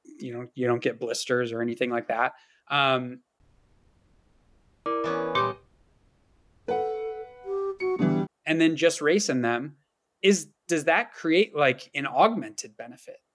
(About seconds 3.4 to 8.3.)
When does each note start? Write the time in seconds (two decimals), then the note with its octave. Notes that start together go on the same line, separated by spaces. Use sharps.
4.86 E4 A#4 D5 D6
5.04 E3 B3 C#4
5.35 A#2 G3 G4 D#5 C6
6.68 A4 B4 F#5
7.45 G4
7.80 F#4 C#7
7.99 B2 D3 E3 G3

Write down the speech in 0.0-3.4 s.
you know you don't get blisters or anything like that um,